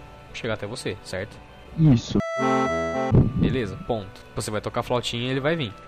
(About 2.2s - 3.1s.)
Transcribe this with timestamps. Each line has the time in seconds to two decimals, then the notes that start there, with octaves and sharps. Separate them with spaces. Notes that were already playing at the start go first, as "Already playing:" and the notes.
Already playing: E5
2.38 C3 A3 C4
2.65 E2
2.93 C3 A3 C4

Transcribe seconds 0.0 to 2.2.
chegar até você, certo? Isso.